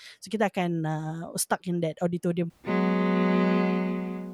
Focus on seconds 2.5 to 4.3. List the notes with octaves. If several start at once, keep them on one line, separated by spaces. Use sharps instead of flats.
F#3 G#3 B3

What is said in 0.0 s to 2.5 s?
So kita akan uh, stuck in that auditorium